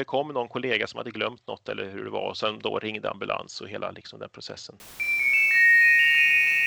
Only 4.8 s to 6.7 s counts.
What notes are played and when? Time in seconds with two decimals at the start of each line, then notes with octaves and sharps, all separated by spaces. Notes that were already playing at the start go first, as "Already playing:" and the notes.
5.00 D7
5.20 C#7
5.33 E7
5.51 A#6
5.81 D#7
5.99 F7
6.15 D#7
6.31 D#7
6.47 E7